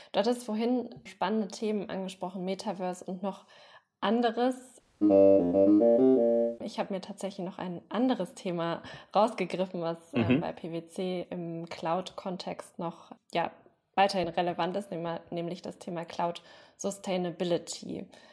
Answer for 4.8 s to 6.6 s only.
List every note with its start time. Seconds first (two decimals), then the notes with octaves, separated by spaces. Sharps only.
5.01 G#2
5.09 G2
5.39 F2
5.53 G2
5.66 G#2
5.80 A#2
5.98 C3
6.16 A#2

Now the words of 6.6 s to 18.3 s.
Ich habe mir tatsächlich noch ein anderes Thema rausgegriffen, was äh, mhm. äh, bei PwC im Cloud-Kontext noch ja, weiterhin relevant ist, nämlich das Thema Cloud Sustainability.